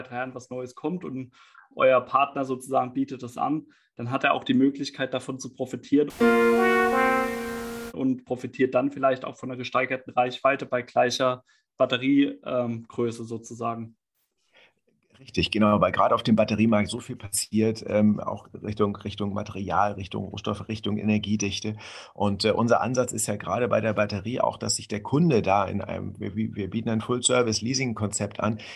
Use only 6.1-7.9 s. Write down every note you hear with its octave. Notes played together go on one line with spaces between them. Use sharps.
A#3 F4
F#4
C4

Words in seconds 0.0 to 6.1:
drei Jahren was Neues kommt und euer Partner sozusagen bietet das an, dann hat er auch die Möglichkeit davon zu profitieren